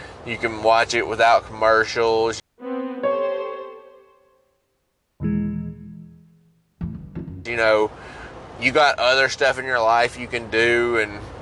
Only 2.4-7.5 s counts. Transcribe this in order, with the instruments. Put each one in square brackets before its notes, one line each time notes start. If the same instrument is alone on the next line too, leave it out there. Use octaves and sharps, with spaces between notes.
[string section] B3 C4
[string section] G4 A4 C5 [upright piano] C#5
[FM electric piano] D#2 A#2 E3 G#3
[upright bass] E2 A2
G1
A#2 E4
F#2